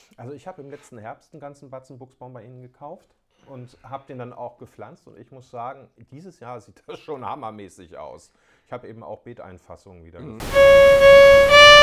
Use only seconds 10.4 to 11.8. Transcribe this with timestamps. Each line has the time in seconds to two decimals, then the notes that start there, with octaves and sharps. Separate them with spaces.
10.52 C#5
11.01 C#5
11.50 D5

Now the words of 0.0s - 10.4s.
Also ich habe im letzten Herbst einen ganzen Batzen Buchsbaum bei Ihnen gekauft. Und habe den dann auch gepflanzt. Und ich muss sagen, dieses Jahr sieht das schon hammermäßig aus. Ich habe eben auch Beeteinfassungen wieder mhm.